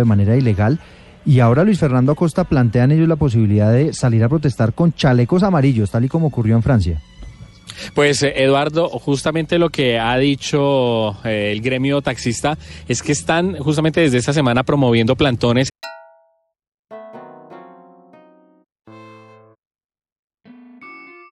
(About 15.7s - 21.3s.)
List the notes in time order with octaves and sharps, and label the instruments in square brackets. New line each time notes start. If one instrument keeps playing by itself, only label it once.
[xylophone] E5 G#5 A#5 F6 F#6
[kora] A3 B3 E5
D#3 F#3 B3 C4
F3 F#3 C4 C#4
D#4
[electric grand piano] A2 [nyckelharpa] A4 C5
[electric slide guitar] A3 B3
[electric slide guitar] C#4 E4 F#4 [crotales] D6 C#7
[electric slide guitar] F4